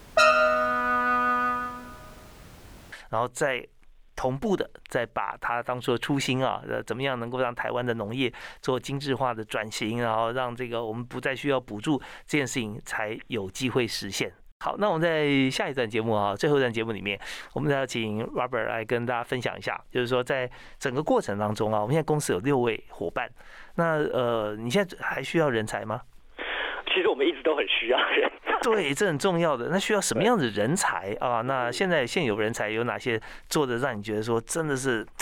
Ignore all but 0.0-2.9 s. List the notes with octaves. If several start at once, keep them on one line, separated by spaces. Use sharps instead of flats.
B3 D#5 E6 F6